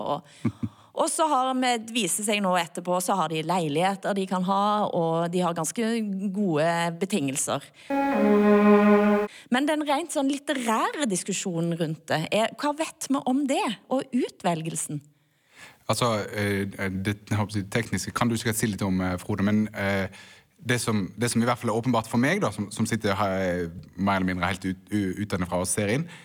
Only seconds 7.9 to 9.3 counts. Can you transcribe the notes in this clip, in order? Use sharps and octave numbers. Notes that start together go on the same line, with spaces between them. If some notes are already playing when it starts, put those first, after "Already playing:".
Already playing: C#4
G#3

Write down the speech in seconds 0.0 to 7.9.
og og så har vi, det viser seg nå etterpå, så har de leiligheter de kan ha, og de har ganske gode betingelser.